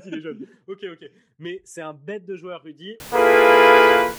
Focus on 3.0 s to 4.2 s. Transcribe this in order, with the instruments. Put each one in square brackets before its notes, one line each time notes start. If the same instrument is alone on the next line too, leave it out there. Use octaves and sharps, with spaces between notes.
[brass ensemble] A#3 E4 F4 G#4 A4 B4